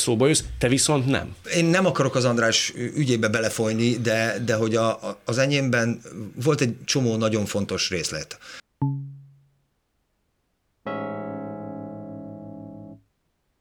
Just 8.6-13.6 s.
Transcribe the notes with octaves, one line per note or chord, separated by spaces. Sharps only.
C#3
A1 G#2 C#4 E5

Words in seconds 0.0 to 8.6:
szóba jössz, te viszont nem. Én nem akarok az András ügyébe belefolyni, de, de hogy a, az enyémben volt egy csomó nagyon fontos részlet,